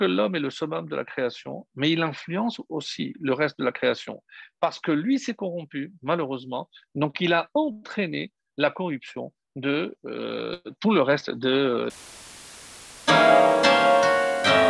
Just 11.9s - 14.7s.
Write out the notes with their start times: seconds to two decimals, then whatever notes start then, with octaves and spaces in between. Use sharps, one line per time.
13.07 E3 G3 A#3 C#4 D#4 G#4
13.63 A#3 C#4 C5 A5 C6
14.03 F#4
14.44 F2 C#4 D#5 E5 G5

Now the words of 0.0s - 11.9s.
l'homme est le summum de la création, mais il influence aussi le reste de la création, parce que lui s'est corrompu, malheureusement, donc il a entraîné la corruption de euh, tout le reste de